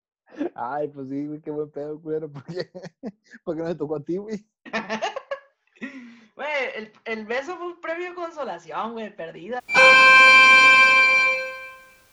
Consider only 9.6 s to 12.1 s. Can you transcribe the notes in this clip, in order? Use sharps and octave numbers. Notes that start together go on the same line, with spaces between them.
C5 D7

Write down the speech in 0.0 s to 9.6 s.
Ay, pues sí, güey, qué buen pedo, culero. ¿Por qué? ¿Por qué no me tocó a ti, güey? Güey, el, el beso fue un premio de consolación, güey, perdida.